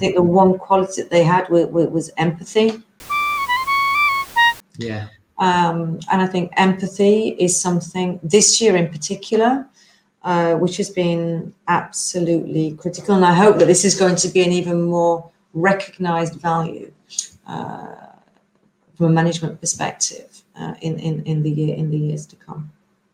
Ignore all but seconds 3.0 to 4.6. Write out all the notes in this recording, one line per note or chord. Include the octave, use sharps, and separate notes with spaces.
D6
C#6
B5
C6
C#6
D6
C#6
A#5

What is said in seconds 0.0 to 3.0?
I think the one quality that they had was, was empathy.